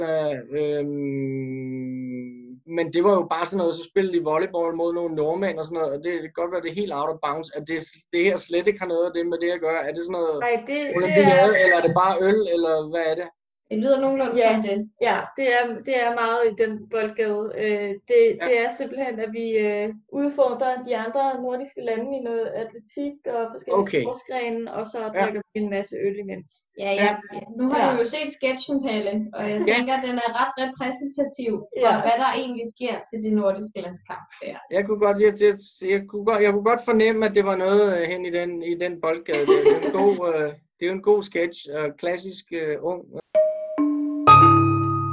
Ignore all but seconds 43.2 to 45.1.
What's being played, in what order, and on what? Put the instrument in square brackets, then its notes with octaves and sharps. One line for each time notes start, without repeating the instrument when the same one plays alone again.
[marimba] D#5
D4
[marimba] G#2 C#3 [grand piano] D#6
[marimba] E4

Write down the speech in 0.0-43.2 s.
øh, men det var jo bare sådan noget, så spillede de volleyball mod nogle nordmænd og sådan noget, og det, det kan godt være, det er helt out of bounds, at det, det her slet ikke har noget af det med det at gøre. Er det sådan noget Nej, det, det er, eller er det bare øl, eller hvad er det? Det lyder nogenlunde Ja. som det. ja, det er, det er meget i den boldgade. Øh, det, Ja. det er simpelthen, at vi øh, udfordrer de andre nordiske lande i noget atletik og forskellige Okay. sportsgrene, og så Ja. drikker vi en masse øl imens. Ja, ja. ja. Nu har Ja. du jo set sketchen, Palle, og jeg Ja. tænker, at den er ret repræsentativ for, Ja. hvad der egentlig sker til de nordiske landskamp der. Jeg kunne godt, jeg, jeg, jeg, kunne godt, jeg kunne godt fornemme, at det var noget øh, hen i den, i den boldgade. Det er en god, øh, det er jo en god sketch, øh, klassisk øh, ung,